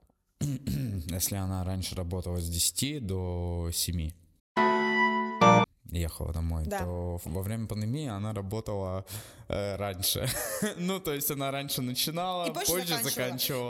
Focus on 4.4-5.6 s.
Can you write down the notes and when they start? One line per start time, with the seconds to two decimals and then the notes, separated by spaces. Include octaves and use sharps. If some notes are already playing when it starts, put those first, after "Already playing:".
4.57 A3 F#4 E5 B5
5.41 A#1 G3 A#3 D4 D6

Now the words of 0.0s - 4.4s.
Если она раньше работала с 10 до 7,